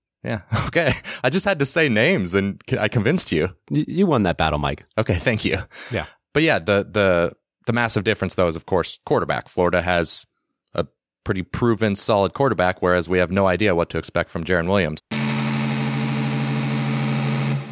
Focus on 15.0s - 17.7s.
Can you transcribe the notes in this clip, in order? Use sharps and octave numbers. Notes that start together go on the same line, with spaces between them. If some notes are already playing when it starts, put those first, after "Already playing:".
C#2 A3